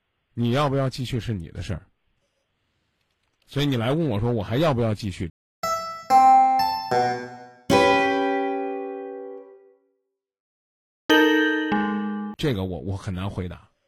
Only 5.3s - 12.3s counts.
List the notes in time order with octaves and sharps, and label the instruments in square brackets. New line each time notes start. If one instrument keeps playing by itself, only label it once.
[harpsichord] E5
C4
A5
B2
[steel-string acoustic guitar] C#4 G4 B4
[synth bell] D#4 A4 A#4 G6 F#7 G7
G#3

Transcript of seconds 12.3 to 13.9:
这个我我很难回答。